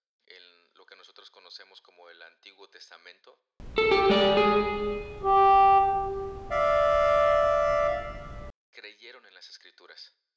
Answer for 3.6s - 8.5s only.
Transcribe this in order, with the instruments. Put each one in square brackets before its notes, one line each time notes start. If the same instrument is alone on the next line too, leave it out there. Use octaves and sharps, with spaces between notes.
[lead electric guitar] A4
G4
G#3 D5
G#4
[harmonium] G4
[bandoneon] D5 E5 F5